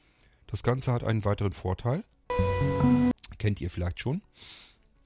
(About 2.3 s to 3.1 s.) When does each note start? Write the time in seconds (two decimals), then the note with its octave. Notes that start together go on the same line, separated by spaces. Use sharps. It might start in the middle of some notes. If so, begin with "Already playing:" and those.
Already playing: B4
2.39 F#2
2.61 C#3
2.83 B3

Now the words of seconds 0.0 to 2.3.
Das Ganze hat einen weiteren Vorteil,